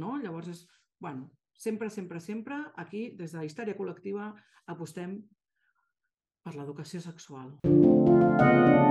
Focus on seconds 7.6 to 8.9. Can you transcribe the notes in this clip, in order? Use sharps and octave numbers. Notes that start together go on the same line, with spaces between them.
D3 F3
A3 C4
F4
F4
C#3 B3 D#5 F#5
D4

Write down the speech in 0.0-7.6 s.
No? Llavors, és, bueno, sempre, sempre, sempre, aquí, des de la història col·lectiva, apostem per l'educació sexual.